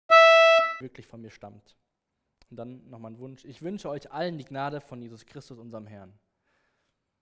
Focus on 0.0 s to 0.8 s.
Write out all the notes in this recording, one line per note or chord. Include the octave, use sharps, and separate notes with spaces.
E5